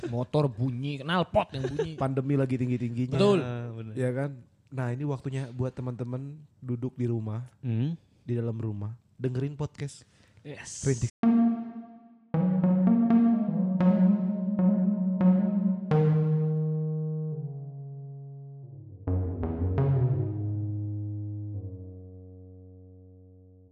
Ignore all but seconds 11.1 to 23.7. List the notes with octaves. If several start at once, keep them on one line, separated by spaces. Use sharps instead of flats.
A#3
E3
F#3
F#3
A#3
A#3
G#3
E3
F#3
F#3
G#3
F#3
G#3
F#3
G#3
F#3
G#3
F#3
G#3
F#3
G#3
F#3
F#3
G#3
F#3
D#3
C#3
A#2
G#2
F#2
F#2
E2
E2
F#2
C#3
B2
G#2
F#2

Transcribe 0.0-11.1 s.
motor bunyi knalpot yang bunyi Pandemi lagi tinggi-tingginya. Betul. Ah, bener. Ya kan? Nah, ini waktunya buat teman-teman duduk di rumah, Hmm. di dalam rumah, dengerin podcast yes Rintik